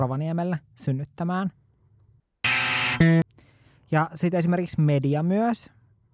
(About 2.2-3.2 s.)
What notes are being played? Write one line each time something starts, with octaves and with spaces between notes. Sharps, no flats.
B2 C4
E3